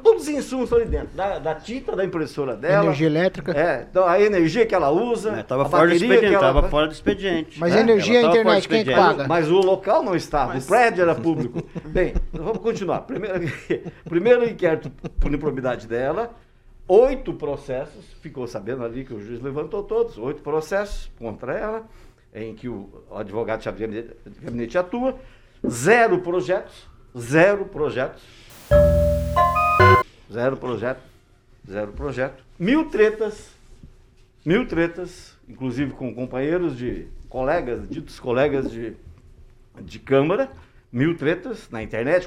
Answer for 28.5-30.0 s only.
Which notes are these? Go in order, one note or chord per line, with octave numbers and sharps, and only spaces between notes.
B1 E2 B2 D5 E6
D#5 F5 C6
D#6
G2 F#4 B4 D#5 C6 F#6